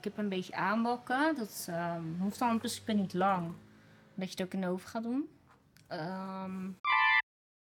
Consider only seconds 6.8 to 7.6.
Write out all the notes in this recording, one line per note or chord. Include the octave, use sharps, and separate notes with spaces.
A5 B5 C6 D6